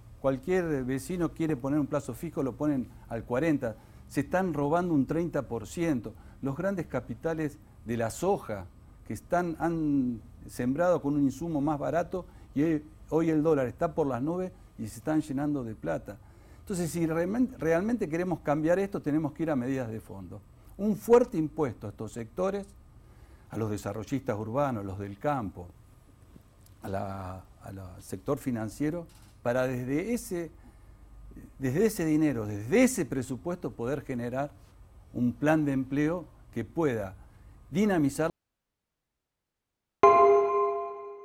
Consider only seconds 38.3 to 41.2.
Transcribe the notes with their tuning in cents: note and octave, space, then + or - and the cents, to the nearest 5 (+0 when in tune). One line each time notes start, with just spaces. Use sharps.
G#4 -45 F5 -35 C6 -5